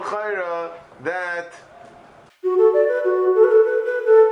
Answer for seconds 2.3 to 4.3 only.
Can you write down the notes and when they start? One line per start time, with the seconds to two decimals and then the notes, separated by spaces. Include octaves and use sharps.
2.43 F#4
2.58 A4
2.73 D5
2.88 B4
3.04 F#4
3.34 A4
3.43 B4
3.51 A4
3.64 B4
3.85 B4
4.05 A4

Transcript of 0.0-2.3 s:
Chayra that